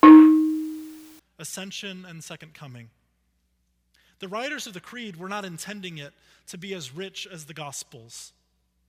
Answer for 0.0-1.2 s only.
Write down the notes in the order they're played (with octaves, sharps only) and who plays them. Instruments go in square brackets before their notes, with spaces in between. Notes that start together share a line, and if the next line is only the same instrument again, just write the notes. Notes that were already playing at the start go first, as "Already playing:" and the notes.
[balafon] D#4